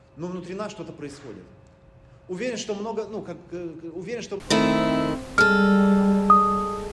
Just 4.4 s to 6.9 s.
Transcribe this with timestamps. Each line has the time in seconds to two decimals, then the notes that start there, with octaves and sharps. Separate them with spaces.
4.50 D#3 A3 C4 E4
5.38 G3 G#3 A4 F6
6.30 D#6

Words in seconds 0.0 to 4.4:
но внутри нас что-то происходит. Уверен, что много, ну, как, э, уверен, что,